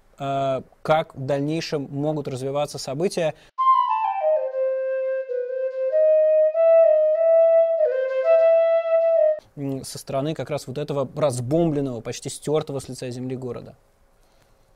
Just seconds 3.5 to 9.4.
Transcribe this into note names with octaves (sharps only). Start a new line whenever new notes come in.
C6
B5
A5
G5
D#5
C5
C5
B4
C5
C5
D#5
E5
D#5
E5
D#5
B4
C5
C5
E5
E5
E5
D#5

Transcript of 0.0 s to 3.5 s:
э, как в дальнейшем могут развиваться события